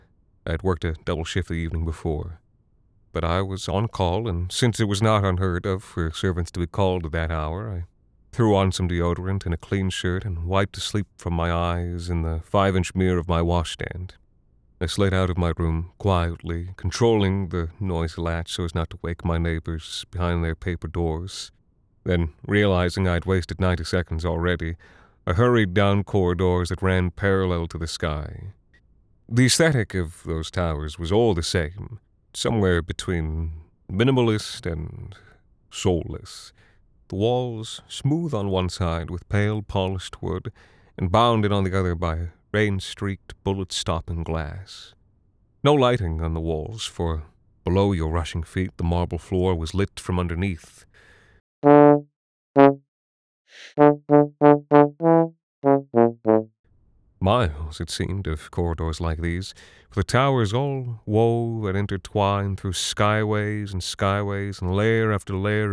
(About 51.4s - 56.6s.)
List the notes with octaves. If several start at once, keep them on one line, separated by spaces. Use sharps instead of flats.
D3
C#3
D3
D3
D3
D3
E3
C#3
A#2
A2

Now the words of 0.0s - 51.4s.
I had worked a double shift the evening before. But I was on call, and since it was not unheard of for servants to be called at that hour, I threw on some deodorant and a clean shirt and wiped the sleep from my eyes in the five inch mirror of my washstand. I slid out of my room quietly, controlling the noisy latch so as not to wake my neighbors behind their paper doors. Then, realizing I'd wasted 90 seconds already, I hurried down corridors that ran parallel to the sky. The aesthetic of those towers was all the same, somewhere between minimalist and soulless. The walls smooth on one side with pale polished wood, and bounded on the other by rain streaked, bullet stopping glass. No lighting on the walls, for below your rushing feet the marble floor was lit from underneath.